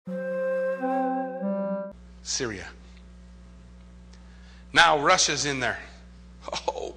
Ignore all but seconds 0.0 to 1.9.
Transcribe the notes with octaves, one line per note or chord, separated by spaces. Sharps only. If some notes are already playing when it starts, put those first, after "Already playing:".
F#3 C5
C4
G3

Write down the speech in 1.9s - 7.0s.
Syria. Now Russia's in there. Oh,